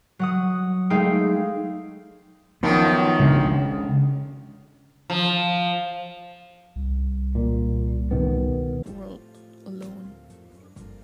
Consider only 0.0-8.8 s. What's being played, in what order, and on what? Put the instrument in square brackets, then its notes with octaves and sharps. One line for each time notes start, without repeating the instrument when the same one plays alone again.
[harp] F#3 F#5 D#6
G#3 A3 D#4 G#4 F5 G5
[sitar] F#2 D#3 F3 [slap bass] B3
[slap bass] C#3 G#3 D4
[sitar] F3
[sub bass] C2
[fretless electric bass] A#2
B2 D#3 B3